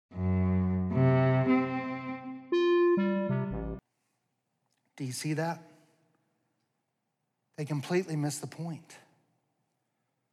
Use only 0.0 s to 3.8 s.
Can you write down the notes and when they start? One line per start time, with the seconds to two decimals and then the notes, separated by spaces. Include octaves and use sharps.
0.14 F#2
0.93 C3
1.50 C4
2.52 F4
2.97 G3
3.29 C3
3.51 A1